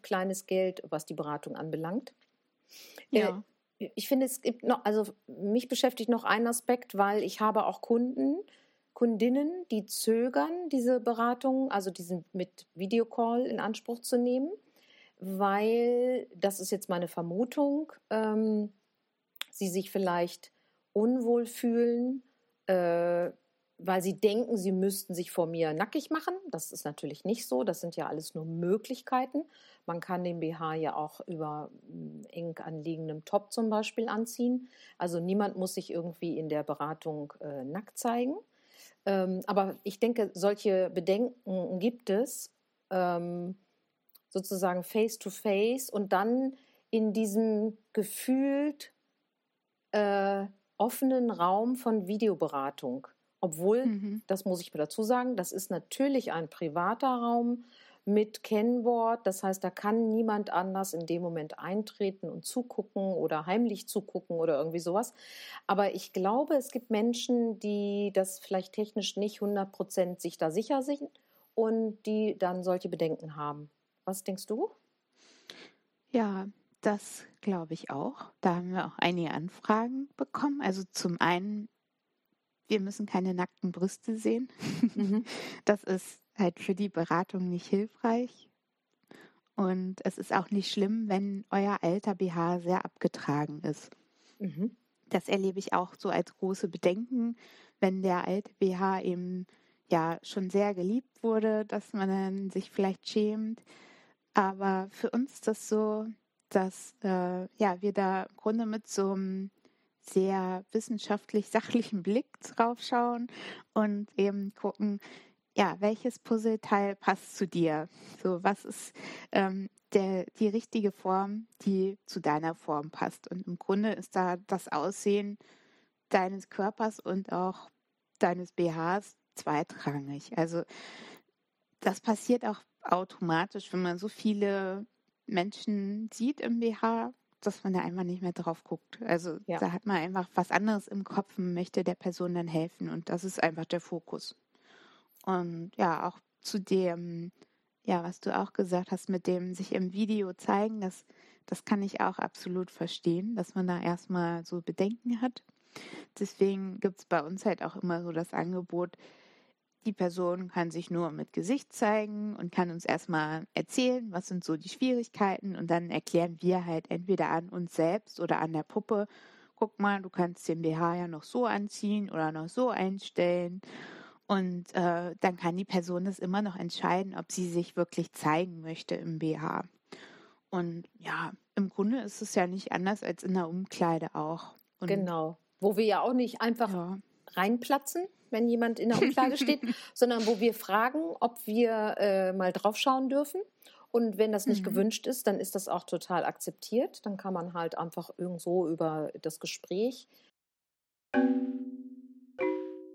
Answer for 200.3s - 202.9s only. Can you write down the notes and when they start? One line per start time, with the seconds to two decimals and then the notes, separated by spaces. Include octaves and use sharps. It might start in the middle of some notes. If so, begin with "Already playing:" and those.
201.14 B3 C4 F#4 B4 D5 G#5
202.39 D#4 F#4 C5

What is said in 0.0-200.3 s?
kleines Geld, was die Beratung anbelangt. Äh, ja ich finde, es gibt noch, also mich beschäftigt noch ein Aspekt, weil ich habe auch Kunden, Kundinnen, die zögern, diese Beratung, also diesen mit Videocall in Anspruch zu nehmen, weil, das ist jetzt meine Vermutung, ähm, sie sich vielleicht unwohl fühlen, äh, weil sie denken, sie müssten sich vor mir nackig machen. Das ist natürlich nicht so. Das sind ja alles nur Möglichkeiten. Man kann den BH ja auch über hm, eng anliegendem Top zum Beispiel anziehen. Also niemand muss sich irgendwie in der Beratung äh, nackt zeigen. Ähm, aber ich denke, solche Bedenken gibt es ähm, sozusagen face to face und dann in diesem gefühlt äh, offenen Raum von Videoberatung. Obwohl, mhm. das muss ich mir dazu sagen, das ist natürlich ein privater Raum mit Kennwort. Das heißt, da kann niemand anders in dem Moment eintreten und zugucken oder heimlich zugucken oder irgendwie sowas. Aber ich glaube, es gibt Menschen, die das vielleicht technisch nicht 100 Prozent sich da sicher sind und die dann solche Bedenken haben. Was denkst du? Ja, das glaube ich auch. Da haben wir auch einige Anfragen bekommen. Also zum einen wir müssen keine nackten Brüste sehen. Mhm. Das ist halt für die Beratung nicht hilfreich. Und es ist auch nicht schlimm, wenn euer alter BH sehr abgetragen ist. Mhm. Das erlebe ich auch so als große Bedenken, wenn der alte BH eben ja schon sehr geliebt wurde, dass man dann sich vielleicht schämt. Aber für uns ist das so, dass äh, ja wir da im Grunde mit so einem sehr wissenschaftlich sachlichen Blick drauf schauen und eben gucken, ja, welches Puzzleteil passt zu dir? So, was ist ähm, der, die richtige Form, die zu deiner Form passt? Und im Grunde ist da das Aussehen deines Körpers und auch deines BHs zweitrangig. Also das passiert auch automatisch, wenn man so viele Menschen sieht im BH, dass man da einfach nicht mehr drauf guckt. Also ja. da hat man einfach was anderes im Kopf und möchte der Person dann helfen und das ist einfach der Fokus. Und ja, auch zu dem, ja, was du auch gesagt hast, mit dem sich im Video zeigen, das, das kann ich auch absolut verstehen, dass man da erstmal so Bedenken hat. Deswegen gibt es bei uns halt auch immer so das Angebot, die Person kann sich nur mit Gesicht zeigen und kann uns erstmal erzählen, was sind so die Schwierigkeiten und dann erklären wir halt entweder an uns selbst oder an der Puppe, guck mal, du kannst den BH ja noch so anziehen oder noch so einstellen. Und äh, dann kann die Person das immer noch entscheiden, ob sie sich wirklich zeigen möchte im BH. Und ja, im Grunde ist es ja nicht anders als in der Umkleide auch. Und genau. Wo wir ja auch nicht einfach ja. Reinplatzen, wenn jemand in der Umkleide steht, sondern wo wir fragen, ob wir äh, mal drauf schauen dürfen. Und wenn das nicht mhm. gewünscht ist, dann ist das auch total akzeptiert. Dann kann man halt einfach irgendwo über das Gespräch